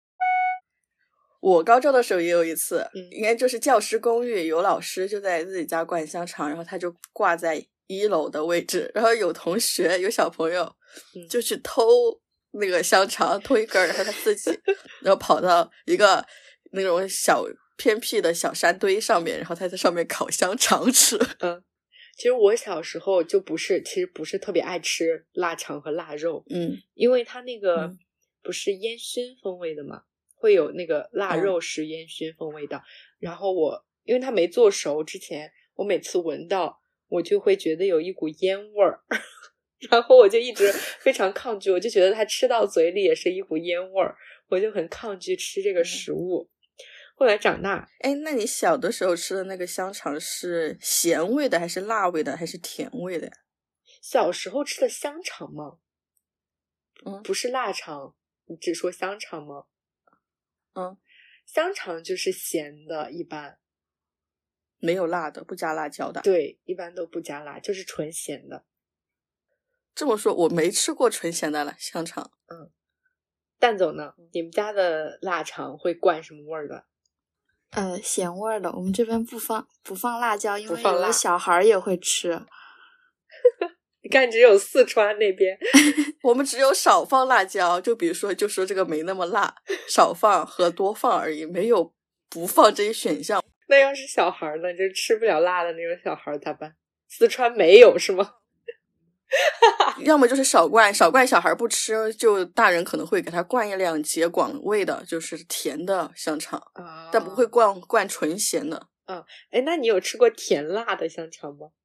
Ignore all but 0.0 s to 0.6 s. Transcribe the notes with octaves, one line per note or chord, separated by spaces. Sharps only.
F#5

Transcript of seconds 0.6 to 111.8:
我高中的时候也有一次，嗯。应该就是教师公寓有老师就在自己家灌香肠，然后他就挂在一楼的位置，然后有同学有小朋友嗯。就去偷那个香肠，偷一根儿，然后他自己，然后跑到一个那种小偏僻的小山堆上面，然后他在上面烤香肠吃。嗯，其实我小时候就不是，其实不是特别爱吃腊肠和腊肉，嗯因为它那个嗯不是烟熏风味的嘛，会有那个腊嗯肉是烟熏风味的。然后我因为它没做熟之前，我每次闻到我就会觉得有一股烟味儿，然后我就一直 非常抗拒，我就觉得它吃到嘴里也是一股烟味儿，我就很抗拒吃这个嗯食物。后来长大，哎，那你小的时候吃的那个香肠是咸味的，还是辣味的，还是甜味的呀？小时候吃的香肠吗？嗯不是腊肠，你只说香肠吗？嗯，香肠就是咸的，一般没有辣的，不加辣椒的。对，一般都不加辣，就是纯咸的。这么说，我没吃过纯咸的了香肠。嗯蛋总呢？嗯你们家的腊肠会灌什么味儿的？呃，咸味儿的，我们这边不放不放辣椒，因为有的小孩儿也会吃。你看，只有四川那边，我们只有少放辣椒，就比如说，就说这个没那么辣，少放和多放而已，没有不放这一选项。那要是小孩儿呢？就吃不了辣的那种小孩儿咋办？四川没有是吗？要么就是少灌，少灌小孩不吃，就大人可能会给他灌一两节广味的，就是甜的香肠，啊但不会。灌灌纯咸的。嗯哎，那你有吃过甜辣的香肠吗？